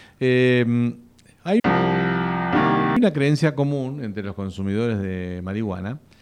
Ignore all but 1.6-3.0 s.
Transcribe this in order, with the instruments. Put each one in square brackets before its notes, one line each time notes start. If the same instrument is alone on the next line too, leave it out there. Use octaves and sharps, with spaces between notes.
[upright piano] C2 C3 F3
C2 C3 D#3 A#3